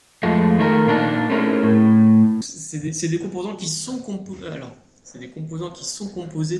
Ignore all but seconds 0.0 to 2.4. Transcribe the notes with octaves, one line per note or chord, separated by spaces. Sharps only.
F2 F3 G#3 A3
D#3 A3 D4 A#4
A#2 A#3 D4 D#4
A3 C4 C#4 E4 G#4 A#4
A2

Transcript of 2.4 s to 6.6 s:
c'est des, des, composants qui sont composés. Alors, c'est des composants qui sont composés